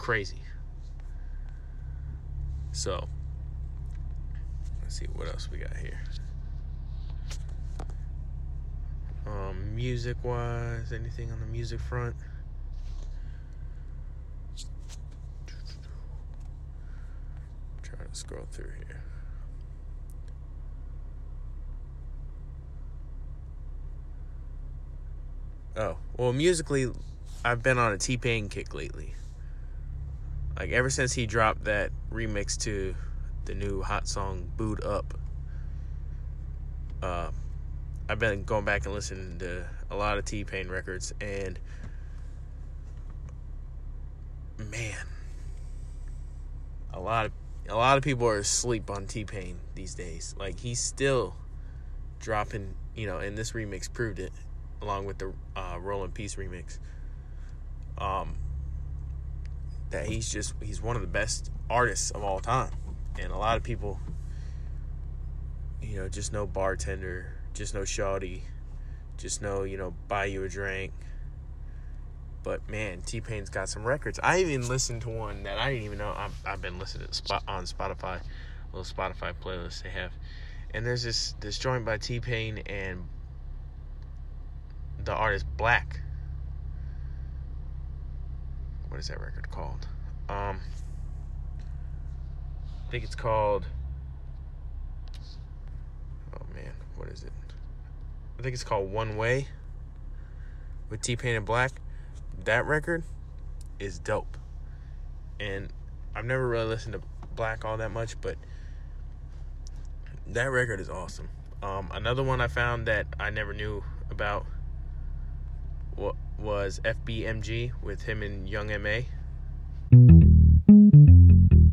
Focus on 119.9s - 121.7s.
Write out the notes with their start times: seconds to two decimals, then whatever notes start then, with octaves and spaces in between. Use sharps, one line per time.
119.92 B2
120.09 E2
120.21 D#1
120.69 G#3
120.93 D3
121.07 F2
121.29 F1
121.51 D#1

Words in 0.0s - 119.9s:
crazy. So, let's see what else we got here. Um, music wise, anything on the music front? Trying to scroll through here. Oh, well, musically, I've been on a T Pain kick lately. Like, ever since he dropped that remix to the new hot song, Boo'd Up, uh, I've been going back and listening to a lot of T Pain records, and man, a lot of a lot of people are asleep on T Pain these days. Like he's still dropping, you know, and this remix proved it, along with the uh, Peace remix. Um, that he's just he's one of the best artists of all time, and a lot of people, you know, just know bartender just know shawty, just know, you know, buy you a drink. But man, T Pain's got some records. I even listened to one that I didn't even know. I've, I've been listening to spot on Spotify, little Spotify playlist they have, and there's this this joint by T Pain and the artist Black. What is that record called? Um, I think it's called. Oh man, what is it? I think it's called One Way with T Pain and Black. That record is dope. And I've never really listened to Black all that much, but that record is awesome. Um, another one I found that I never knew about was FBMG with him and Young MA.